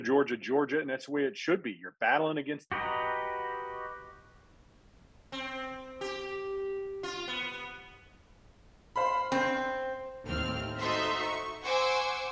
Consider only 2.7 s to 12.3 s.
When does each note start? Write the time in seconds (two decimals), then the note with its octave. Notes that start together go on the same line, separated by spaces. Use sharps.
2.72 F#4 G4 B4 D#5 A#5
5.32 C4
6.01 G4
7.03 F4
7.28 B3
8.96 C5 F5 B5
9.32 C4
10.26 D#2 A2 C4 F6
10.79 D#4 F#4 A4 C5 E5 C6
11.19 C#6
11.62 C5 F#5 G#5 C#6 D6 E6